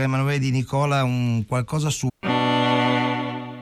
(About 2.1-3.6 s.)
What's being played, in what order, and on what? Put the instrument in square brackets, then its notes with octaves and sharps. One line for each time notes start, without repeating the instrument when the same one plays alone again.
[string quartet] B2 D4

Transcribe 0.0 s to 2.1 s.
a Emanuele Di Nicola un, qualcosa su